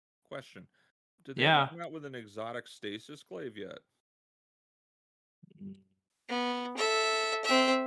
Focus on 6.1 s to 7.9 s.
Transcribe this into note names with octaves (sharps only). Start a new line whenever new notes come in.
B3
A4 E5
C4 E5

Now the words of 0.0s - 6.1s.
Question: Did they Yeah. come out with an exotic stasis glaive yet? Mm,